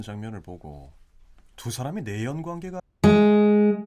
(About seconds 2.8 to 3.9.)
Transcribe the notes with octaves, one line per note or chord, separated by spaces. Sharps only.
G#3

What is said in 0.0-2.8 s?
장면을 보고 두 사람이 내연 관계가